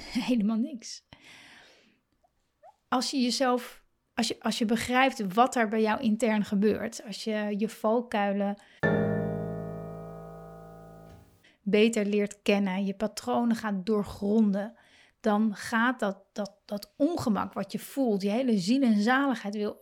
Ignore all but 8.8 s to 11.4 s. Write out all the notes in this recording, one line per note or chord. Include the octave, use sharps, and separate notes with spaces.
A1 G#3 A#4 C#5 A6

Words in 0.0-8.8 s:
Helemaal niks. Als je jezelf, als je, als je begrijpt wat er bij jou intern gebeurt, als je je valkuilen